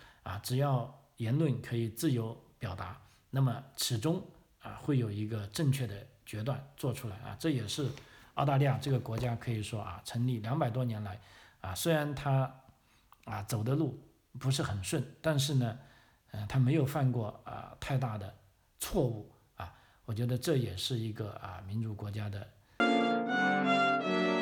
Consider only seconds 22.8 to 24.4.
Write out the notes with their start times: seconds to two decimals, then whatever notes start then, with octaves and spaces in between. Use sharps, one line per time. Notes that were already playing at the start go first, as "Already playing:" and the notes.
Already playing: D3 F3 A#3 C#4 F5
23.29 D3 G3 C4 F#5
23.66 F5
24.03 F#3 A#3 D4 E5